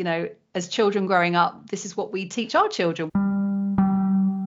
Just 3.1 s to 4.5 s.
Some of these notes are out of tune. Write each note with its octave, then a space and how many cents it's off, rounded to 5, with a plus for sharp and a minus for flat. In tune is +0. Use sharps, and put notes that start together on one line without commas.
G3 +20
G3 -30